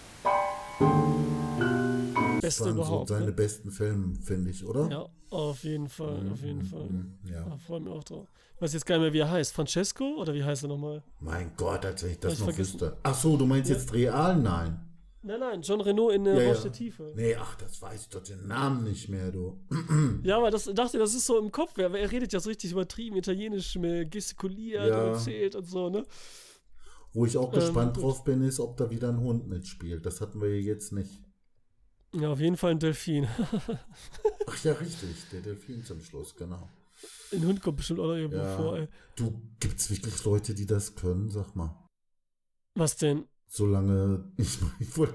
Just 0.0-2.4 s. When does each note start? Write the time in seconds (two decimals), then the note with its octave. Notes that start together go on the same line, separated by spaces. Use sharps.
0.25 D5 G5 G#5 B5 C6 C#7
0.80 D#2 D3 D#4 G#4 G5 C6
1.57 B2 F4 G4 F#6
2.16 G#2 B2 A3 D#4 B5 C#7